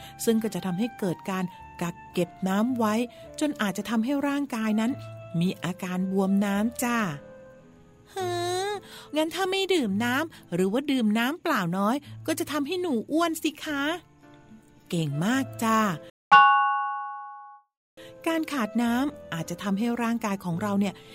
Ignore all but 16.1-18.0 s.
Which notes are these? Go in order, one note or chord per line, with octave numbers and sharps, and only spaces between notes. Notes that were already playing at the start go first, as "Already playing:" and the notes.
G#5 C#6 F#6 F7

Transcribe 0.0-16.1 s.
ซึ่งก็จะทำให้เกิดการกักเก็บน้ำไว้จนอาจจะทำให้ร่างกายนั้นมีอาการบวมน้ำจ้าเฮ้องั้นถ้าไม่ดื่มน้ำหรือว่าดื่มน้ำเปล่าน้อย ก็จะทำให้หนูอ้วนสิคะเก่งมากจ้า